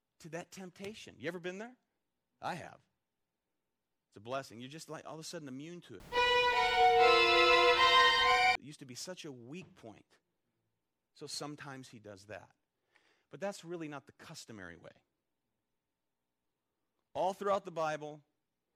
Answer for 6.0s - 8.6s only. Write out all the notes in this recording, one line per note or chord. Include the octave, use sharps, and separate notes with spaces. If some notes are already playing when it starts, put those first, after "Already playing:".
B4
A#4 F#5
F4 B4 F5 E6
B4 A#5 C6 G6 A#6
F#5 D7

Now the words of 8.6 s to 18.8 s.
It used to be such a weak point. So sometimes he does that. But that's really not the customary way. All throughout the Bible,